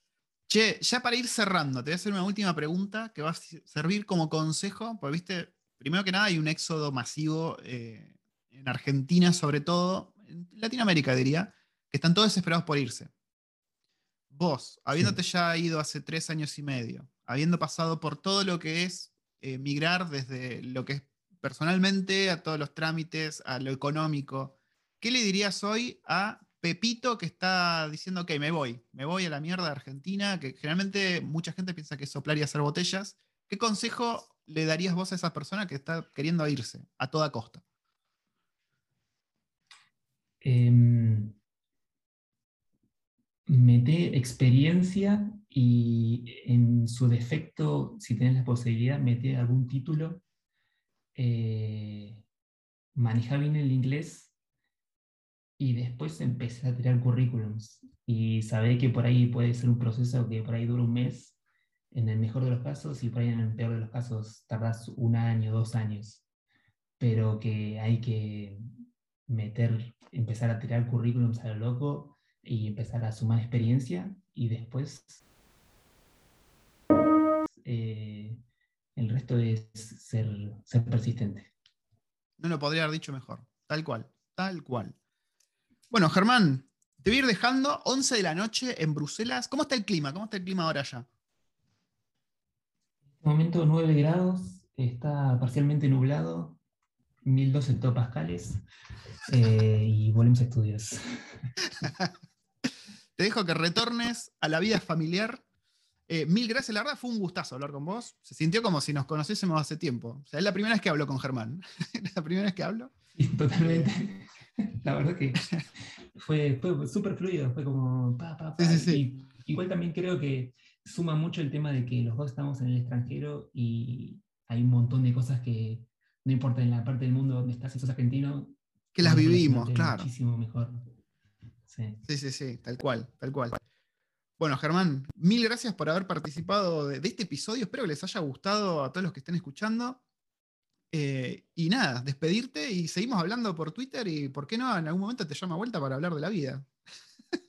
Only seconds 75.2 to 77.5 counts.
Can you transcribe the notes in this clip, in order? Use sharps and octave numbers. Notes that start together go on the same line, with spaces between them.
D#4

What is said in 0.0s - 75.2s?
Che, ya para ir cerrando, te voy a hacer una última pregunta que va a servir como consejo, porque viste, primero que nada hay un éxodo masivo eh, en Argentina, sobre todo, en Latinoamérica diría, que están todos desesperados por irse. Vos, habiéndote ya ido hace tres años y medio, habiendo pasado por todo lo que es eh, migrar desde lo que es personalmente a todos los trámites, a lo económico, ¿qué le dirías hoy a Pepito que está diciendo, ok, me voy, me voy a la mierda de Argentina, que generalmente mucha gente piensa que soplar y hacer botellas. ¿Qué consejo le darías vos a esa persona que está queriendo irse a toda costa? Em, mete experiencia y en su defecto, si tienes la posibilidad, mete algún título. Eh, maneja bien el inglés y después empecé a tirar currículums y sabé que por ahí puede ser un proceso que por ahí dura un mes, en el mejor de los casos, y por ahí en el peor de los casos tardas un año, dos años, pero que hay que meter, empezar a tirar currículums a lo loco y empezar a sumar experiencia y después